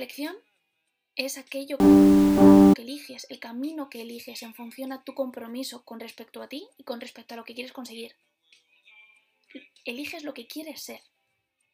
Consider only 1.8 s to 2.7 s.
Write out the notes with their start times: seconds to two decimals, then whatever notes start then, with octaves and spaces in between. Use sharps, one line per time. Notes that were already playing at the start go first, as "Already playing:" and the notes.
Already playing: G3 D4 G4
2.37 G3 D4 G4